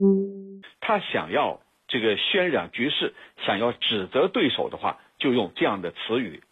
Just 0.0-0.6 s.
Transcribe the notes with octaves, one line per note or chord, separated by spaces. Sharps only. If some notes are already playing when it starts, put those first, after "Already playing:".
Already playing: G3